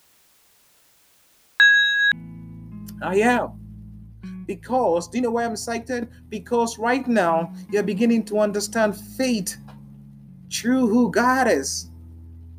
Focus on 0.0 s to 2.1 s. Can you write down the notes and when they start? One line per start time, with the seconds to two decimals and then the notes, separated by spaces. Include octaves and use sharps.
1.60 G#6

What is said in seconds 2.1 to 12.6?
I am. Because, do you know why I'm excited? Because right now you're beginning to understand faith through who God is